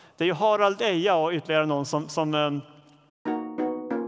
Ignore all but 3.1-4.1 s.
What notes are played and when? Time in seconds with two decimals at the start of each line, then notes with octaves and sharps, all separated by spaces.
3.25 A#3 D#4 F#4 A#5
3.58 B3 D#4 F#4
3.91 A#3 C#4 F4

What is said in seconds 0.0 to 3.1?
Det är ju Harald Eja och ytterligare någon som, som ehm,